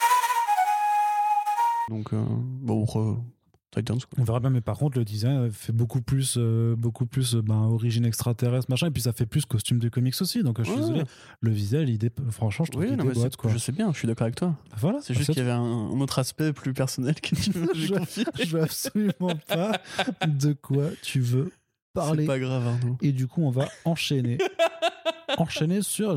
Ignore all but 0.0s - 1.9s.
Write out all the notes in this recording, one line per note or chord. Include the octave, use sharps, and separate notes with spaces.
A#5
B5
A#5
B5
A#5
G#5
F#5
G#5
G#5
A#5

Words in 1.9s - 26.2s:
Donc, euh, bon, re- Titans, quoi. On verra bien, mais par contre, le design fait beaucoup plus, euh, beaucoup plus euh, ben, origine extraterrestre, machin, et puis ça fait plus costume de comics aussi. Donc, euh, je suis Ouais. désolé, le visuel, il dé- franchement, je trouve Oui, qu'il déboîte, c'est- quoi. je sais bien, je suis d'accord avec toi. Voilà, C'est juste c'est qu'il y avait un, un autre aspect plus personnel que tu veux je Je- veux absolument pas de quoi tu veux C'est parler. pas grave, Arnaud. Et du coup, on va enchaîner. enchaîner sur.